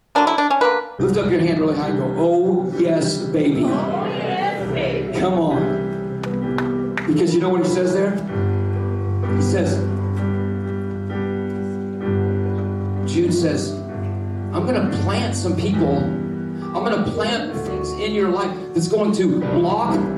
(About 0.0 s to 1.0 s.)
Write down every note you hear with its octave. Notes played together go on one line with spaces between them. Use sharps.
D3 F#3 A#3 D4
E4
D4
C#4
D3 F#3 A#3 B4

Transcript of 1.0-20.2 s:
Lift up your hand really high and go, oh, yes, baby. Come on. Because you know what he says there? He says, Jude says, I'm going to plant some people. I'm going to plant things in your life that's going to block